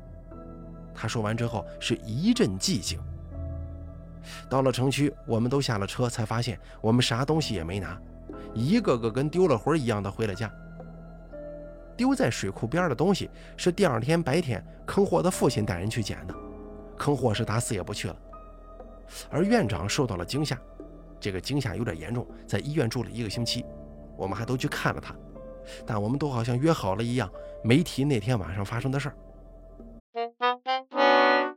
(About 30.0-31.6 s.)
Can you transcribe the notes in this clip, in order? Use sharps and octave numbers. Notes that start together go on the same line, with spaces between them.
A#3
B3
C4
B3 C#4 D4 F#4